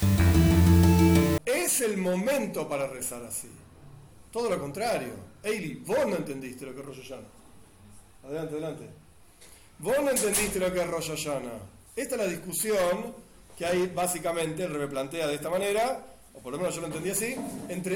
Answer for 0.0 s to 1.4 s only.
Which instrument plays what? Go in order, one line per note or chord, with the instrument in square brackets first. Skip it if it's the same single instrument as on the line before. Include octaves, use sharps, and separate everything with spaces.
[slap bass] G2 [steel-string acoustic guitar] D3
[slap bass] F2 [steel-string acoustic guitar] E4
[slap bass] E2 [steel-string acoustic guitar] E4
[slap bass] F2 [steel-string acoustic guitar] A4
[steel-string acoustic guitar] E4
A4
E4
D3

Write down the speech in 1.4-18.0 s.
es el momento para rezar así. Todo lo contrario. Eili, vos no entendiste lo que es Rosh llana. Adelante, adelante. Vos no entendiste lo que es Rosh llana. Esta es la discusión que hay básicamente, el Rebe plantea de esta manera, o por lo menos yo lo entendí así, entre